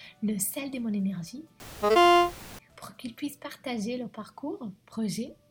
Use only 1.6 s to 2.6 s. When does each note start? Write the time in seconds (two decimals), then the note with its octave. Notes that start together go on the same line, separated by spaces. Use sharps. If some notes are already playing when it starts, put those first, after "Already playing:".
1.83 G#3
1.89 A3
1.95 F4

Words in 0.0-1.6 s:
le sel de mon énergie,